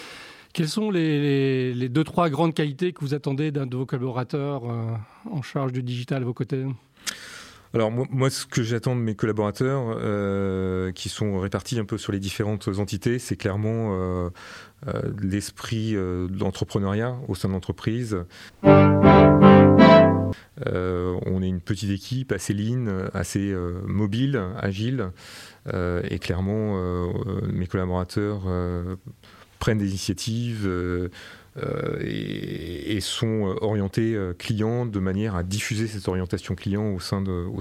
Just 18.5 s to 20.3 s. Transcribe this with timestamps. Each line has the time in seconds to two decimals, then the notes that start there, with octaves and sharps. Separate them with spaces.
18.65 G2 D3 G3 D4
19.02 E2 D3 G3 C4 E4
19.41 G2 D3 G3 C4
19.77 G2 E3 A3 C4 E4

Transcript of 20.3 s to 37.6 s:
on est une petite équipe assez lean, assez mobile, agile, et clairement mes collaborateurs prennent des initiatives et, sont orientés clients de manière à diffuser cette orientation client au sein de, au